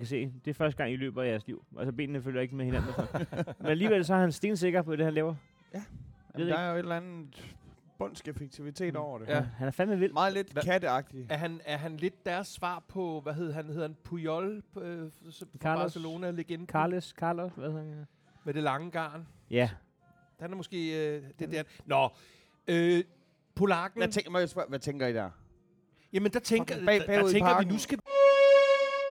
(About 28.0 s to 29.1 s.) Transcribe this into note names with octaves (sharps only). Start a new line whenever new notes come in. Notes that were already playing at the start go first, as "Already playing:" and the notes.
C#5